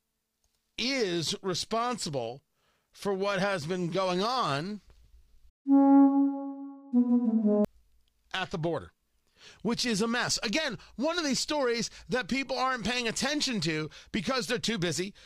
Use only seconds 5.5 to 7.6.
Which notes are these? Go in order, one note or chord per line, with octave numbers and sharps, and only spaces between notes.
C#4
B3
B3
A3
G#3